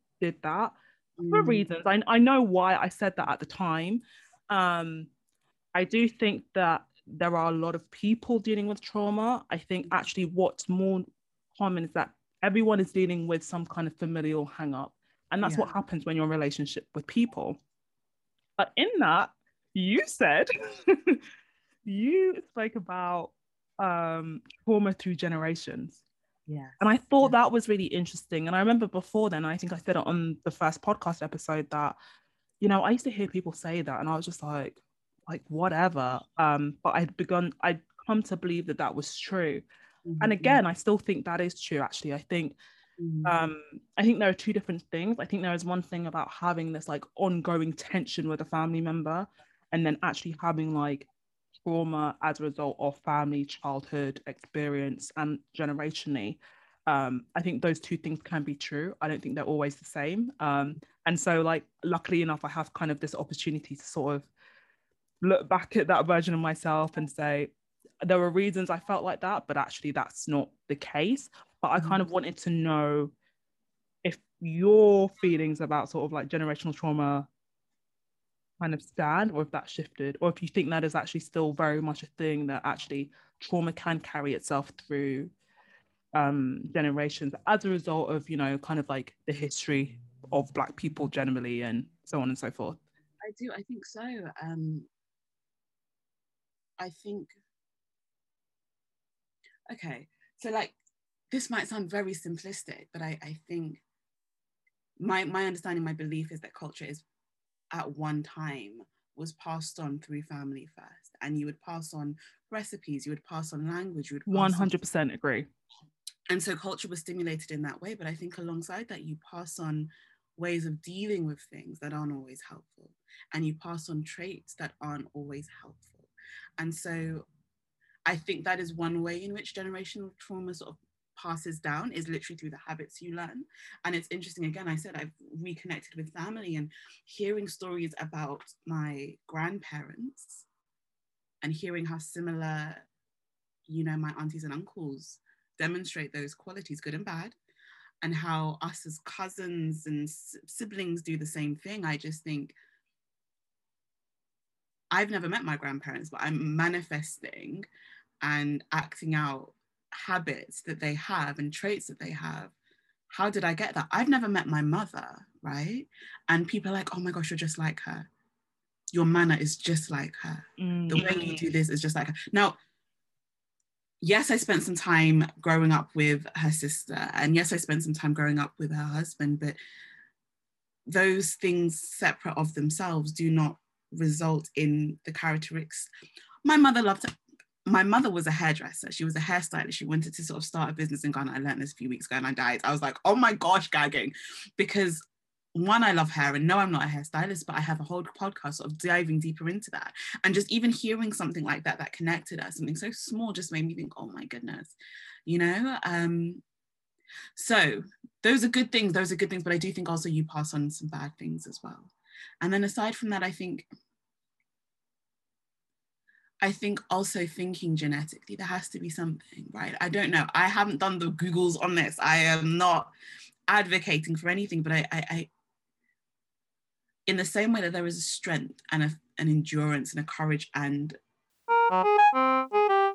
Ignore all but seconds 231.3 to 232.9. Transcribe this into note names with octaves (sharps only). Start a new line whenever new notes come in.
A#4
F#3
G#4
G#5
C4
G#4
G4